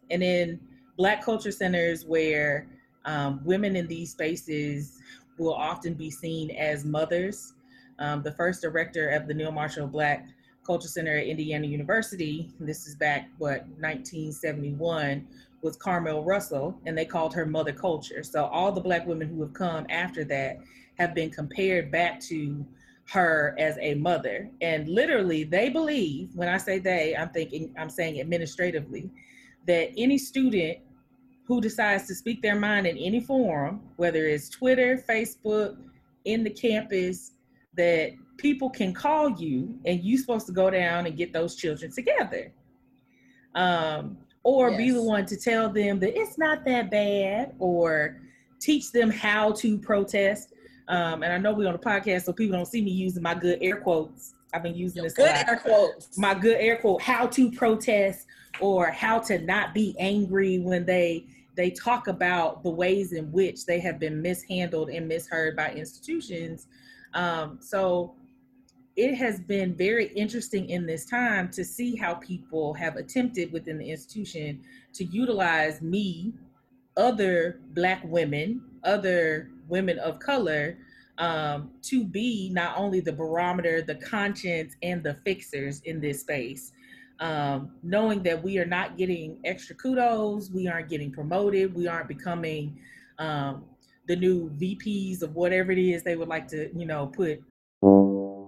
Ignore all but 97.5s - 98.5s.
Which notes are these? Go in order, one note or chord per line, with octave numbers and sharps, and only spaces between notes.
G2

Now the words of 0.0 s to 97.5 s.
And in Black culture centers where um, women in these spaces will often be seen as mothers. Um, the first director of the Neal Marshall Black Culture Center at Indiana University, this is back, what, 1971, was Carmel Russell, and they called her Mother Culture. So all the black women who have come after that have been compared back to her as a mother. And literally, they believe, when I say they, I'm thinking, I'm saying administratively, that any student who decides to speak their mind in any forum, whether it's Twitter, Facebook, in the campus, that people can call you and you're supposed to go down and get those children together. Um, or yes. be the one to tell them that it's not that bad or teach them how to protest. Um, and I know we're on a podcast, so people don't see me using my good air quotes. I've been using this good air quotes. My good air quote: how to protest or how to not be angry when they they talk about the ways in which they have been mishandled and misheard by institutions. Um, so it has been very interesting in this time to see how people have attempted within the institution to utilize me, other Black women, other women of color, um, to be not only the barometer, the conscience, and the fixers in this space. Um, knowing that we are not getting extra kudos, we aren't getting promoted, we aren't becoming um, the new VPs of whatever it is they would like to, you know, put